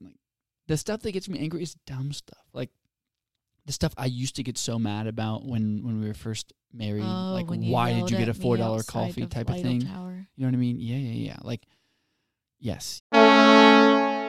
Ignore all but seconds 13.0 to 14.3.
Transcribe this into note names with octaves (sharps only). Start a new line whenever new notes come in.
A3 C#4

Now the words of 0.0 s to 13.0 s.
Like the stuff that gets me angry is dumb stuff. Like the stuff I used to get so mad about when when we were first married. Oh, like why did you get a four dollar coffee of type of thing? Tower. You know what I mean? Yeah, yeah, yeah. Like yes,